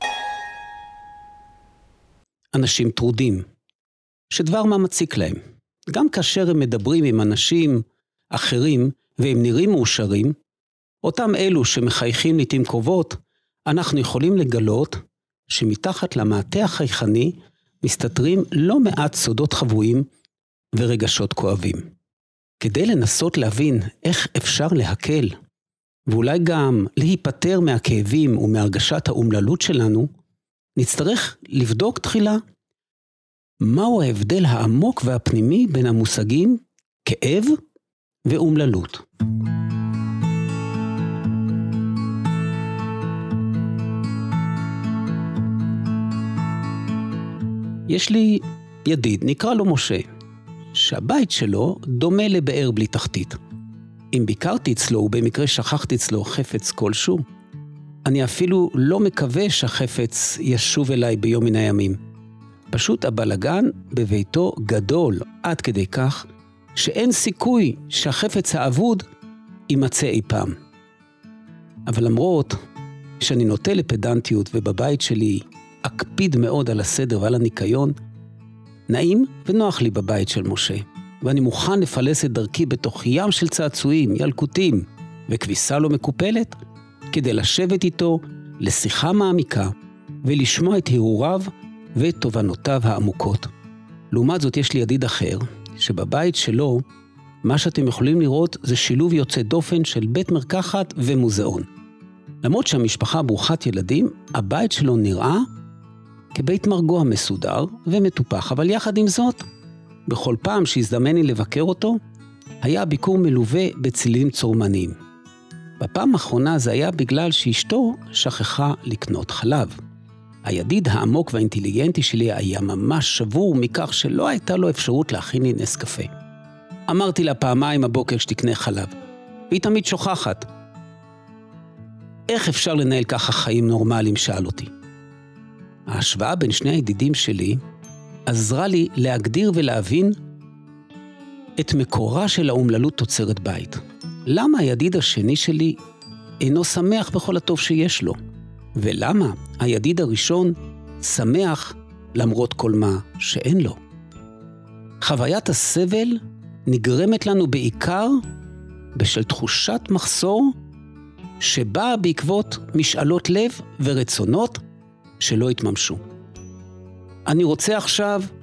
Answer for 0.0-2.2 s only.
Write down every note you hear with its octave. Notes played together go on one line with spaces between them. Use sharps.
G#5 A#5